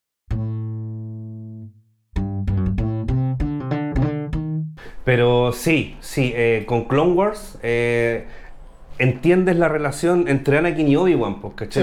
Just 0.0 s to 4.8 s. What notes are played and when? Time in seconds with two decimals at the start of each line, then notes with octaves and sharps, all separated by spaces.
0.31 A2
2.16 G2
2.48 G2
2.57 F#2
2.66 G2
2.78 A2
3.08 C3
3.40 D3
3.60 C3
3.71 D3
3.96 C3
4.02 D3
4.33 D#3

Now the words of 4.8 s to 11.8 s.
Pero sí, sí, eh, con Clone Wars eh, entiendes la relación entre Anakin y Obi-Wan, pues, ¿cachai?